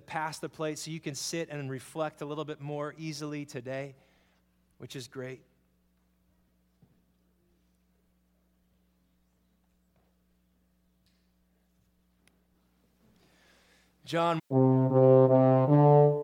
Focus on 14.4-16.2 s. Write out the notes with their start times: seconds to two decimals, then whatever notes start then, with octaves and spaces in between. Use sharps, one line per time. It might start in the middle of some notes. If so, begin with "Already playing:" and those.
14.52 C3
14.91 C3
15.29 C3
15.68 D3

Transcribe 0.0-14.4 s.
pass the plate so you can sit and reflect a little bit more easily today, which is great. John